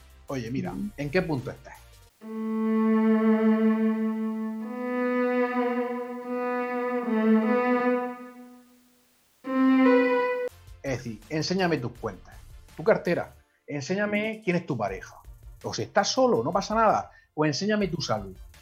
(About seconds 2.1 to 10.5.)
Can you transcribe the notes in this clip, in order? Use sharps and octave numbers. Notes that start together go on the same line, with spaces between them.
A3
B3
B3
A3
B3
C4
B4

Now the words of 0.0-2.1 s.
Oye, mira, ¿en qué punto estás?